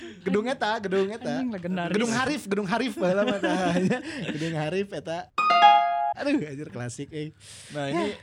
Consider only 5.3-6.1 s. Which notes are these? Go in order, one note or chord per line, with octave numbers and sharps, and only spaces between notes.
D#6
F5
G#5